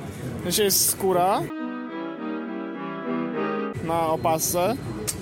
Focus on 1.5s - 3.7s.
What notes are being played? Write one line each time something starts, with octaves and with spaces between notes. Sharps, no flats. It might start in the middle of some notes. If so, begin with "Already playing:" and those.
Already playing: D#4
G3 B3
E3 G3 C#4 E4
G3 A#3 C#4 D#4
G3 C#4 E4
E3 G3 C#4
E3 G3 B3
D#3 G#3 C#4 D#4 G4